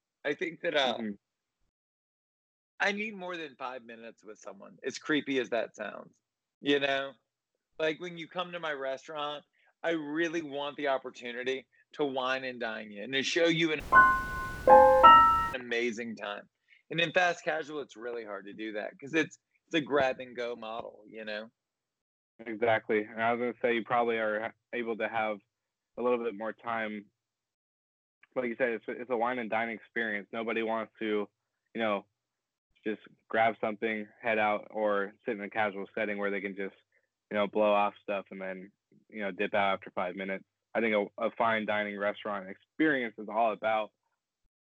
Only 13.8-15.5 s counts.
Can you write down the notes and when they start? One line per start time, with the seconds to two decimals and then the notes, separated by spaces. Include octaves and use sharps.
13.92 C6 F#6
14.67 C5 G#5 A5
15.03 A#5 E6 F7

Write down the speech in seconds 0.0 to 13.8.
I think that uh, mm-hmm. I need more than five minutes with someone as creepy as that sounds you know like when you come to my restaurant i really want the opportunity to wine and dine you and to show you an